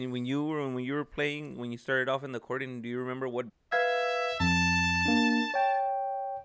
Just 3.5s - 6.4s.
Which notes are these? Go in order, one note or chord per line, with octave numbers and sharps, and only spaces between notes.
B4 E5 F5 G#6
F2 A5
A#3 D4
C#5 G5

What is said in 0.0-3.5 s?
you- when you were when you were playing, when you started off in the accordion, do you remember what